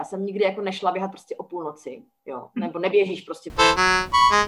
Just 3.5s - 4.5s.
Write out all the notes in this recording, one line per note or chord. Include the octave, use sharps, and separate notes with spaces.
E3 A4 C5
F#3
B5 C#6
G#3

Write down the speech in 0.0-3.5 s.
Já jsem nikdy jako nešla běhat prostě o půlnoci, jo, nebo neběžíš prostě